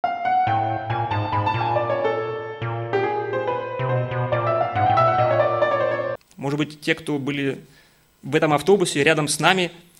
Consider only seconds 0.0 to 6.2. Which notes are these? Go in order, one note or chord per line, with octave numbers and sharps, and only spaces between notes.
F5
F#5
A2 G5
A#2 G#5
G#2 A5
G#2 B5
A5
A#2
G#5
D5
C#5
A4
A#2
G4
G#4
C5
B4
C3
B2 C5
B2
A#2 D5
E5
F5
G#2 F#5
A2 G5
B2 E5
A#2 F#5
A#2 D#5
C#5
D5
D5
C#5
C5
C#5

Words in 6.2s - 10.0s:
Может быть, те, кто были в этом автобусе рядом с нами,